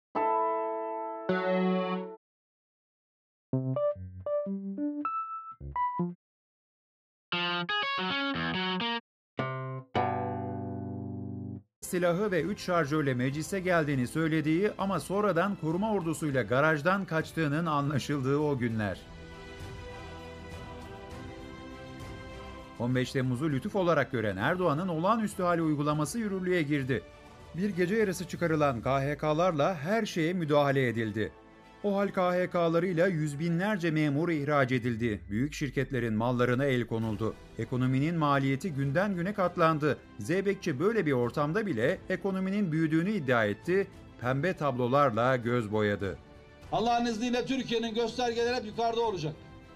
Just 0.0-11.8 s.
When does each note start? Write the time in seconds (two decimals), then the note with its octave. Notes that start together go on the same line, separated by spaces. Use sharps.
0.15 E4 A4
1.29 F#3
3.53 C3
3.76 D5
3.96 F#2
4.26 D5
4.46 G3
4.78 D4
5.05 E6
5.61 C#2
5.76 B5
5.99 F3
7.33 F3
7.70 G#4
7.83 C#5
7.99 F#3
8.10 C#4
8.35 E2
8.55 F#3
8.81 A#3
9.39 C3
9.95 G2 B2